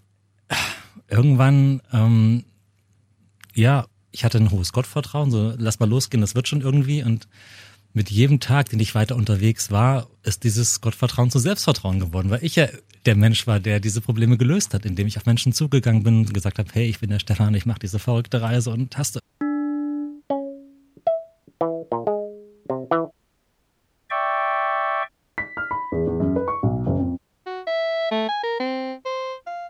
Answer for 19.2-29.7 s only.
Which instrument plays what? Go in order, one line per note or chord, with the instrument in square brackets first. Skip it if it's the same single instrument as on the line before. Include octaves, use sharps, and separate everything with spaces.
[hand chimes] D4
[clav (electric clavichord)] C#4
E5
E3
A#2
G#3
C3
E3
[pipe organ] D5 E5 G5 C#6
[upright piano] B6
F6
B5
E2
E2
F#2
B4
C#6
B1
F#1
F2
[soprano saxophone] F#4
E5
A3
G#5
A#4
C4
C5
F5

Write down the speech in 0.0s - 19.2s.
irgendwann, ähm, ja, ich hatte ein hohes Gottvertrauen, so lass mal losgehen, das wird schon irgendwie und mit jedem Tag, den ich weiter unterwegs war, ist dieses Gottvertrauen zu Selbstvertrauen geworden, weil ich ja der Mensch war, der diese Probleme gelöst hat, indem ich auf Menschen zugegangen bin und gesagt habe, hey, ich bin der Stefan, ich mache diese verrückte Reise und hast du